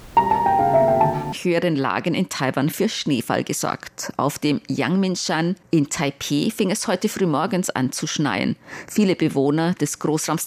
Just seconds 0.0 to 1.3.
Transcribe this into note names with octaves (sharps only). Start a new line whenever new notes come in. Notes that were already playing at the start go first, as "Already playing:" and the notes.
G3 A#5
A5
G3
G5
C#3 F5
E5
A#3
G5
D3 A5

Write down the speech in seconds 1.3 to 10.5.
höheren Lagen in Taiwan für Schneefall gesorgt. Auf dem Yangmingshan in Taipei fing es heute früh morgens an zu schneien. Viele Bewohner des Großraums